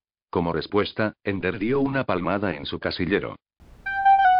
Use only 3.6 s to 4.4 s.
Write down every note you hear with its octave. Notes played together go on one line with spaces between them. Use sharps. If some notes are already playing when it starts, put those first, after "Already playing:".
G5
G5
G5
F#5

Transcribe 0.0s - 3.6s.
Como respuesta, Ender dio una palmada en su casillero.